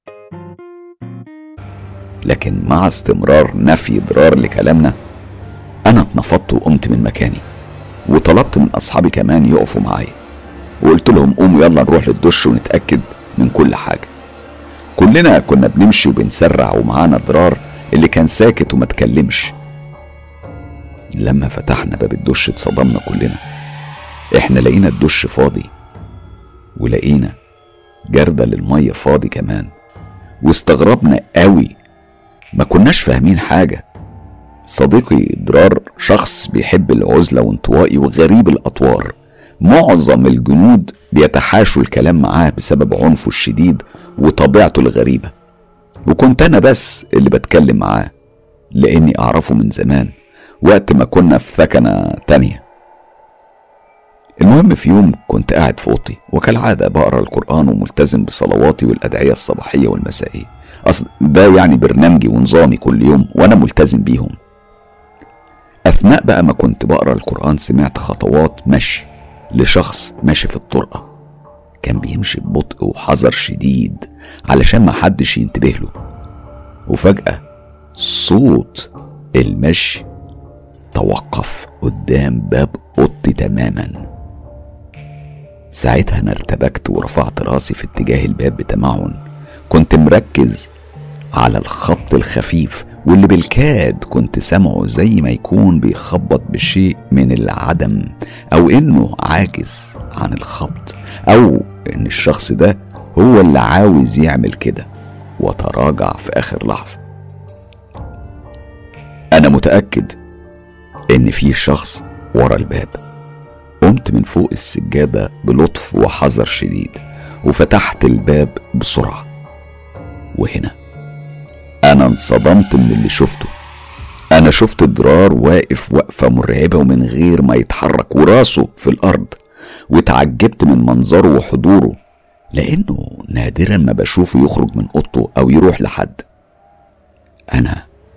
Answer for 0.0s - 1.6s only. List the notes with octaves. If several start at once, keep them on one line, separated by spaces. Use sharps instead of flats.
G#4 C5 D#5
G2 E3 F#3 F4 C5 A5
F4
A#2 F#3 C4 F4
D#4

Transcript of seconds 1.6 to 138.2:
لكن مع استمرار نفي ضرار لكلامنا أنا اتنفضت وقمت من مكاني وطلبت من أصحابي كمان يقفوا معايا وقلت لهم قوموا يلا نروح للدش ونتأكد من كل حاجة. كلنا كنا بنمشي وبنسرع ومعانا ضرار اللي كان ساكت وما تكلمش. لما فتحنا باب الدش اتصدمنا كلنا. إحنا لقينا الدش فاضي ولقينا جردل المية فاضي كمان واستغربنا قوي ما كناش فاهمين حاجة. صديقي درار شخص بيحب العزلة وانطوائي وغريب الأطوار. معظم الجنود بيتحاشوا الكلام معاه بسبب عنفه الشديد وطبيعته الغريبة. وكنت أنا بس اللي بتكلم معاه لأني أعرفه من زمان وقت ما كنا في ثكنة تانية. المهم في يوم كنت قاعد في أوضتي وكالعادة بقرأ القرآن وملتزم بصلواتي والأدعية الصباحية والمسائية. أصل ده يعني برنامجي ونظامي كل يوم وأنا ملتزم بيهم. أثناء بقى ما كنت بقرأ القرآن سمعت خطوات مشي لشخص ماشي في الطرقة. كان بيمشي ببطء وحذر شديد علشان ما حدش ينتبه له. وفجأة صوت المشي توقف قدام باب أوضتي تماما. ساعتها أنا ارتبكت ورفعت راسي في اتجاه الباب بتمعن. كنت مركز على الخبط الخفيف واللي بالكاد كنت سامعه زي ما يكون بيخبط بشيء من العدم أو إنه عاجز عن الخبط أو إن الشخص ده هو اللي عاوز يعمل كده وتراجع في آخر لحظة. أنا متأكد إن في شخص ورا الباب. قمت من فوق السجادة بلطف وحذر شديد وفتحت الباب بسرعة. وهنا أنا انصدمت من اللي شفته. أنا شفت درار واقف وقفة مرعبة ومن غير ما يتحرك وراسه في الأرض وتعجبت من منظره وحضوره لأنه نادرا ما بشوفه يخرج من أوضته أو يروح لحد. أنا